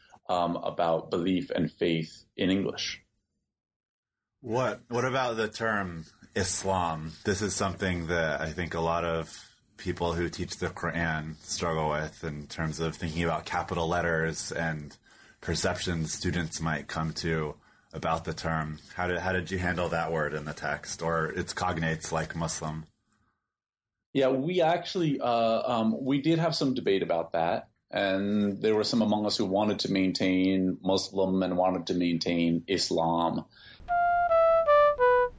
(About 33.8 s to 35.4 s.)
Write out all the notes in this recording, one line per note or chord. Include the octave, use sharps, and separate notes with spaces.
F5
E5
D5
B4